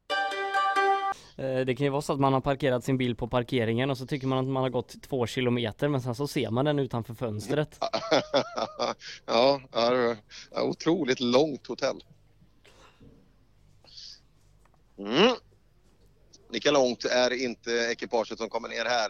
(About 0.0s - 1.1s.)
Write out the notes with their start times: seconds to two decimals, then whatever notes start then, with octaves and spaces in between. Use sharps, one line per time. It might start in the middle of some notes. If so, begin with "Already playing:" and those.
0.10 D5 G5
0.31 G4
0.54 D5 G5
0.76 G4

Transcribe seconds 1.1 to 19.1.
det kan ju vara så att man har parkerat sin bil på parkeringen och så tycker man att man har gått två kilometer men sen så ser man den utanför fönstret. ja, det är otroligt långt hotell. Mm. Lika långt är inte ekipaget som kommer ner här.